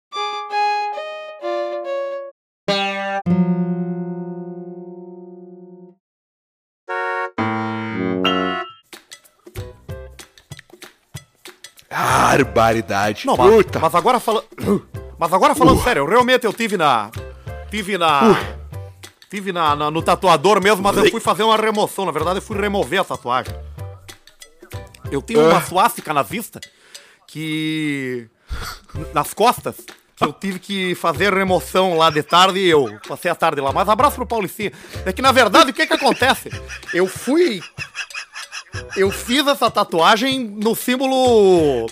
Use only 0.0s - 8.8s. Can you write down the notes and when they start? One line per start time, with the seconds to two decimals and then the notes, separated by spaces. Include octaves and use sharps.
0.13 G#4 D6
0.49 G#4 G#5
0.94 D#5
1.41 F4 D5
1.85 C#5
2.68 G3
3.26 F3 F#3
6.89 F#4 A#4 C#5
7.38 A2 A#4
7.93 F#2
8.24 F4 F#4 E5 E6 F7 G7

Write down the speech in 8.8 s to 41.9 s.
Barbaridade. Não, mas, Puta. mas agora falando. Mas agora falando sério, eu realmente eu tive na. Tive na. Tive na, na- no tatuador mesmo, mas eu fui fazer uma remoção. Na verdade, eu fui remover a tatuagem. Eu tenho uma Ah. suástica na vista que. Nas costas. Que eu tive que fazer remoção lá de tarde e eu passei a tarde lá. Mas abraço pro Paulicinha. É que na verdade o que que acontece? Eu fui. Eu fiz essa tatuagem no símbolo.